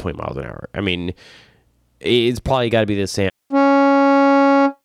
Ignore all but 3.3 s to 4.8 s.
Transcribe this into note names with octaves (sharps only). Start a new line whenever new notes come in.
C#4